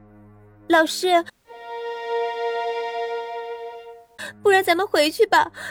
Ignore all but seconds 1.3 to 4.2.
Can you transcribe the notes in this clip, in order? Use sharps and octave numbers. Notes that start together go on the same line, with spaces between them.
A#4 F5